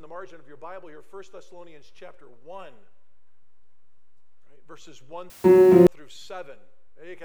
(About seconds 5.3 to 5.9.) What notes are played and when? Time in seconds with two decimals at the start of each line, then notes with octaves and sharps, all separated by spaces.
5.44 F#3
5.71 F3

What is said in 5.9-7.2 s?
through 7. You can